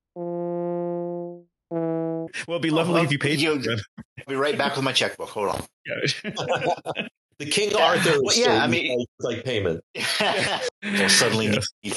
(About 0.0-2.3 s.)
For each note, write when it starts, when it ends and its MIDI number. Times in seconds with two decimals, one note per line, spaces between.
0.17 1.39 53
1.71 2.25 52